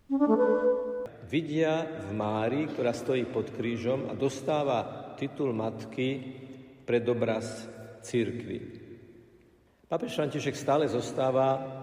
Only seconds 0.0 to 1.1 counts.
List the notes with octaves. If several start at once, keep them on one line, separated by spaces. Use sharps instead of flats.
C#4
D4
A3
B4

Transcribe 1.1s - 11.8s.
vidia v Mári, ktorá stojí pod krížom a dostáva titul matky pred obraz církvy. Pápež František stále zostáva